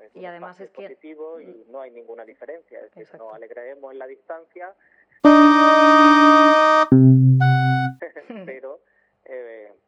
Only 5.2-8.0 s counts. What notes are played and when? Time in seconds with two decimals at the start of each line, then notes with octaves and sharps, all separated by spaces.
5.25 D4 D#4 D#5 D6
6.92 C3
7.41 F#5